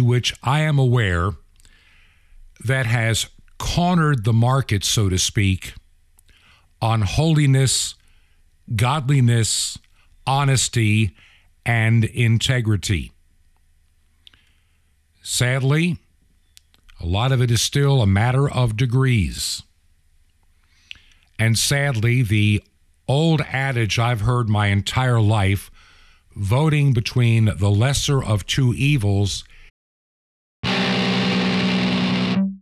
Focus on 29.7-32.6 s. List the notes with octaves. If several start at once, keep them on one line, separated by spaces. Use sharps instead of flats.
B1 G3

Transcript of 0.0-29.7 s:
which I am aware that has cornered the market, so to speak, on holiness, godliness, honesty, and integrity. Sadly, a lot of it is still a matter of degrees. And sadly, the old adage I've heard my entire life voting between the lesser of two evils